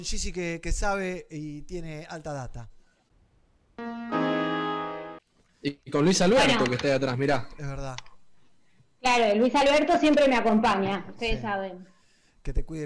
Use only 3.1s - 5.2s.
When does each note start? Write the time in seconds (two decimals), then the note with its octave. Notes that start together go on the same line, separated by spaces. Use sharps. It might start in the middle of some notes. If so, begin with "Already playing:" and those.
3.78 A#3
4.12 E3 C4 D#4 G#4